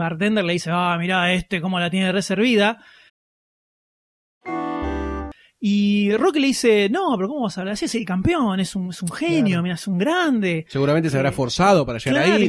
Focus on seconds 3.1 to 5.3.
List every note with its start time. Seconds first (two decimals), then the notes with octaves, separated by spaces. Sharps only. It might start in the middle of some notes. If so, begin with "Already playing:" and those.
4.46 E3 B3 D4 F#4 C7
4.82 C#2 G4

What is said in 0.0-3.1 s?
bartender le dice, ah, mirá este, cómo la tiene reservida,